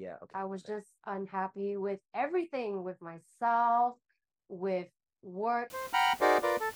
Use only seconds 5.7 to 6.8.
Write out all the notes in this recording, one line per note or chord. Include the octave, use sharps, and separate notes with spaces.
C5
F#5 G5 A#5 B5 F6
D#4 F#4 G#4 A#4 C5 D5
F4 A#4 B4 D5
A4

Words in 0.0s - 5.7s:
Yeah, okay. I was just unhappy with everything, with myself, with work.